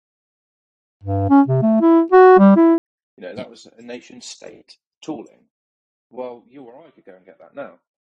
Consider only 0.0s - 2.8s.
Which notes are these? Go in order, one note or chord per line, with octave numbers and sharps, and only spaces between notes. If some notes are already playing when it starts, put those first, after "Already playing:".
G2
C#4
C3
A3
E4
F#4
G3
E4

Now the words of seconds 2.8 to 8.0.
You know, that was a nation state tooling. Well, you or I could go and get that now.